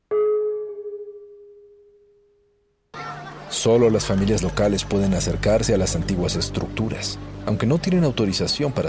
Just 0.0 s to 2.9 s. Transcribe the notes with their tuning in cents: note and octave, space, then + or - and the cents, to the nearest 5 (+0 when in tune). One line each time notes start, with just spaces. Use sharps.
G#4 +30
G#4 -25